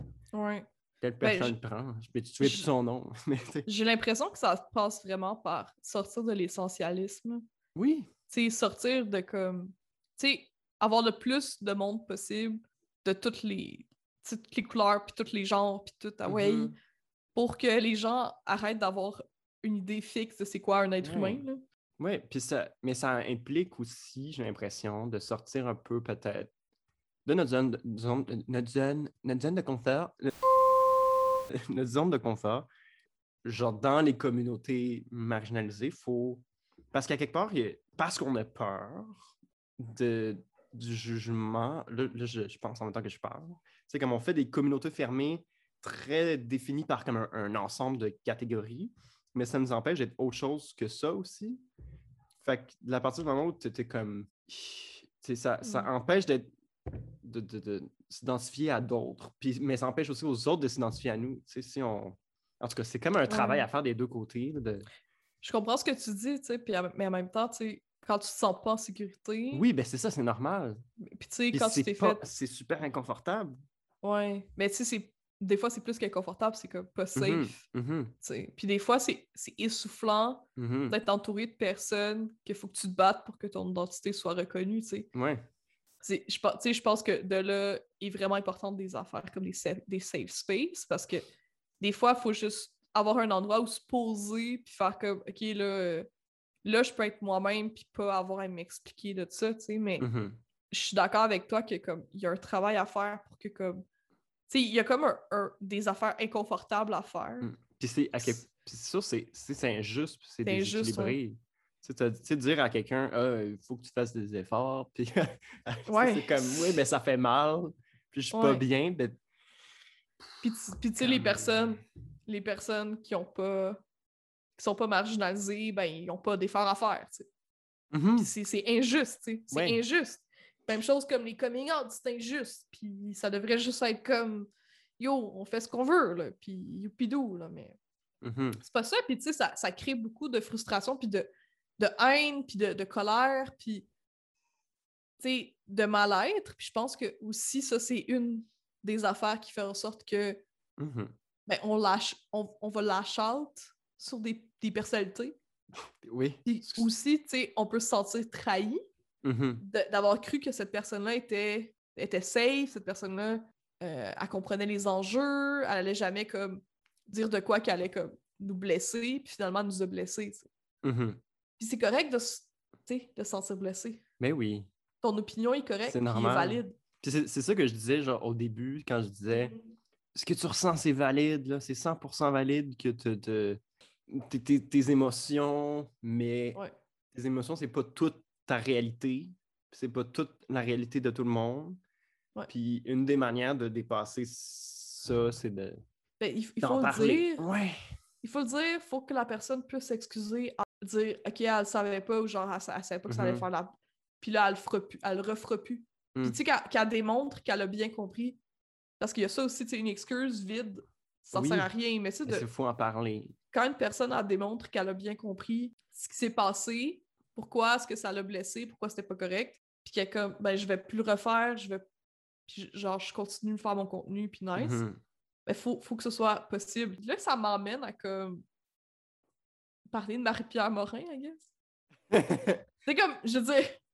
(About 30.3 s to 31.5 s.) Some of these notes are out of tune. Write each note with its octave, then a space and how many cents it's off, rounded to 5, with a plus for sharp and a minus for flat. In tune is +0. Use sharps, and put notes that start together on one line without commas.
C5 +0 C6 +0